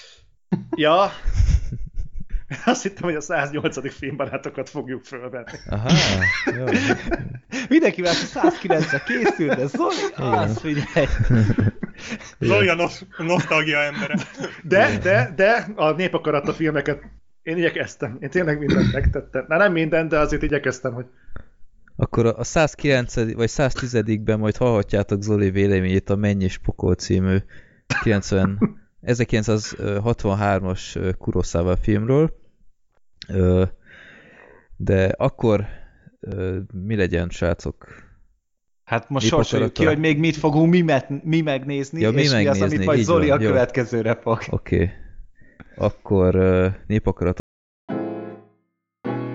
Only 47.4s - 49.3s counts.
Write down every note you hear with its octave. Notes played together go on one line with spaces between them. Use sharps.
A2 F3 G#3 C4 E4
B2 G#3 C#4 E4 G#4